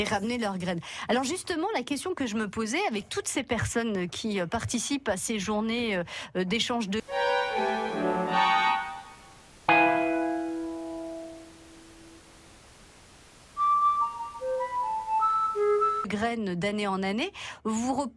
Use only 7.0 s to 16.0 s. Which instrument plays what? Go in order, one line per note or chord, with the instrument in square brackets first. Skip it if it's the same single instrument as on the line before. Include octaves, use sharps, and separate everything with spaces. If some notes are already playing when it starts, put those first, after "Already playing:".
[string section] B4 C#5 G5 A#5
A3 G4 A4 B4 G5 G#5
A2 F3 F#3 D4
G5 A5 A#5 C#6 D#6 F#6
[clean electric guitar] E4 B4 F5 G#5
[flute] D6
D6
A#5
A#5
C5
B5
A5
A5
E6
G#4
E6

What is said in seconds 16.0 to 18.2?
graines d'année en année, vous,